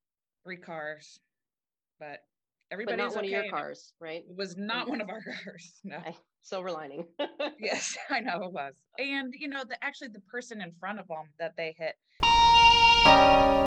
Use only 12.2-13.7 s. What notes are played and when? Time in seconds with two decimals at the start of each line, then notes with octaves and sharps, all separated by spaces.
12.23 A#4
13.05 G3 C#4 D#5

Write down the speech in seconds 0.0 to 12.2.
three cars but But everybody's not one okay of your cars, right? it was not one of our cars no. I, silver lining. yes i know it was. And you know the actually the person in front of them that they hit